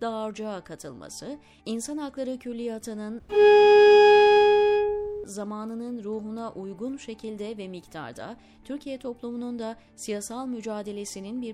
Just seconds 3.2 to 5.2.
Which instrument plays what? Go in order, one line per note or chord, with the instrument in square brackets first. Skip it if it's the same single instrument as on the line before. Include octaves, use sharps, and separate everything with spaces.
[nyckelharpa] G#4 G#5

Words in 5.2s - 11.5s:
zamanının ruhuna uygun şekilde ve miktarda Türkiye toplumunun da siyasal mücadelesinin bir